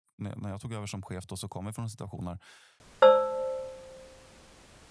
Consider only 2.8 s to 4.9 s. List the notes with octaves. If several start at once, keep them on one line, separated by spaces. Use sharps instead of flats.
C5 D5 A5 E6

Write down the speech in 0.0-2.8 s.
när jag tog över som chef då, så kom vi från situationer